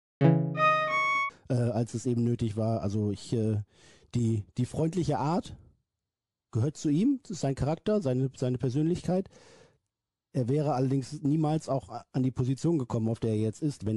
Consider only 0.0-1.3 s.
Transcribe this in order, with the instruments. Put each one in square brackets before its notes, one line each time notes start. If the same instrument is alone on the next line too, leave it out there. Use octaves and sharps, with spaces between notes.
[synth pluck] C#3 E3
[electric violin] D#5 D#6
C#6